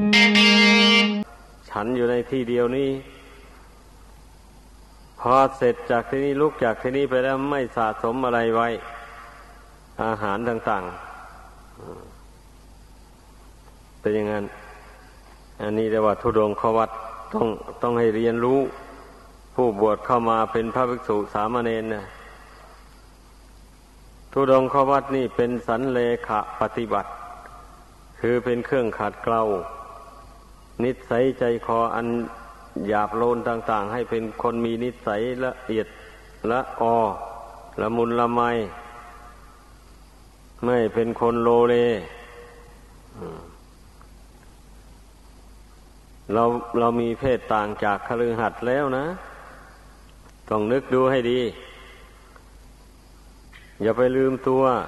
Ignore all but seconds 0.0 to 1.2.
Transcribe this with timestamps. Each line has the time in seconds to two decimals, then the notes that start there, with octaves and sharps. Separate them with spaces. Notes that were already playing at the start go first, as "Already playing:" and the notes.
Already playing: G#3
0.14 A#3
0.36 A#3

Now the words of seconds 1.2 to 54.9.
ฉันอยู่ในที่เดียวนี้พอเสร็จจากที่นี้ลุกจากที่นี้ไปแล้วไม่สะสมอะไรไว้อาหารต่างๆเป็นอย่างนั้นอันนี้เรียกว่าทุดงขวัตต้องต้องให้เรียนรู้ผู้บวชเข้ามาเป็นพระภิกษุสามเณรนะทุดงขวัตนี่เป็นสันเลขะปฏิบัติคือเป็นเครื่องขัดเกลานิสัยใจคออันหยาบโลนต่าง ๆ ให้เป็นคนมีนิสัยละเอียดละออละมุนละไมไม่เป็นคนโลเลเราเรามีเพศต่างจากคฤหัสถ์แล้วนะต้องนึกดูให้ดีอย่าไปลืมตัว